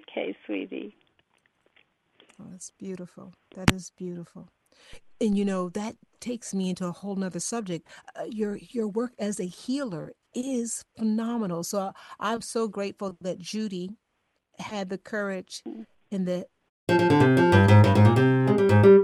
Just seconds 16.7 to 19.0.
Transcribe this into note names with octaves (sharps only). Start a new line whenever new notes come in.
F3
F3
D3
C3
F3
G2
G#2
G2
G#2
A#2
C3
G#3
G3
G#2
G3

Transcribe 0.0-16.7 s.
Okay, sweetie. Oh, that's beautiful. That is beautiful. And you know that takes me into a whole nother subject. Uh, your your work as a healer is phenomenal. So I'm so grateful that Judy had the courage and the